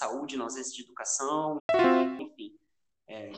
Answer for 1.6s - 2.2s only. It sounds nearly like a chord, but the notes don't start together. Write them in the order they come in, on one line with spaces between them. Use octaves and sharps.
E5 F#4 F4 C4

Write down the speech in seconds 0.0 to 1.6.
saúde, na ausência de educação,